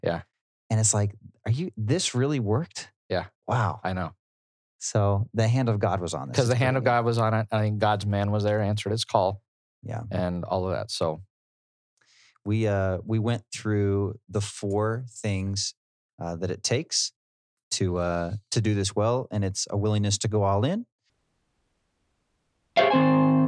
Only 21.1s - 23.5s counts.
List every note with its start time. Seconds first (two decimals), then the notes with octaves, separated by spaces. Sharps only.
22.77 G4 G#4 C5 C#5 E5 F5
22.90 D#3 C4 C5 G#5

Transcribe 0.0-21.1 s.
Yeah. And it's like, are you, this really worked? Yeah. Wow. I know So the hand of God was on this. because the hand of. God was on it. I think God's man was there, answered his call, Yeah. and all of that. So we uh we went through the four things uh, that it takes to uh to do this well and it's a willingness to go all in.